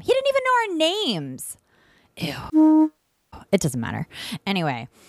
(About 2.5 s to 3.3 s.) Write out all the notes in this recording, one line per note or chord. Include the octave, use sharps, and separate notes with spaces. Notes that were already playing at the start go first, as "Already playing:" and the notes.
D#4